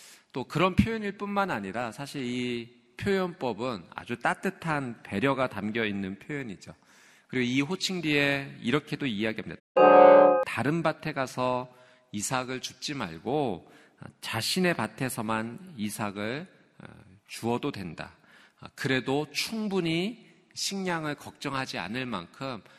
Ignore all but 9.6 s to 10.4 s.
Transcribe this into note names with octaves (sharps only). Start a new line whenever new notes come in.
G#2 D3 F#3 C5 G#5 D#6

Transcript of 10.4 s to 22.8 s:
다른 밭에 가서 이삭을 줍지 말고 자신의 밭에서만 이삭을 어, 주어도 된다. 그래도 충분히 식량을 걱정하지 않을 만큼